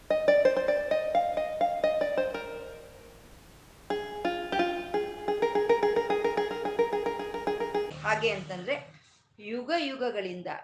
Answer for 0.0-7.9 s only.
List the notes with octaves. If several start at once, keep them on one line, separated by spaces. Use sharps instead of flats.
D#5
D5
C5
C5
D5
D#5
F5
D#5
F5
D#5
D5
C5
A#4
G#4
F4
G4
F4
G#4
G#4
A#4
G#4
A#4
G#4
A#4
G#4
A#4
G#4
A#4
G#4
A#4
G#4
A#4
G#4
A#4
G#4
A#4
G#4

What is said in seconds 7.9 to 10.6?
ಹಾಗೆ ಅಂತಂದ್ರೆ ಯುಗ ಯುಗಗಳಿಂದ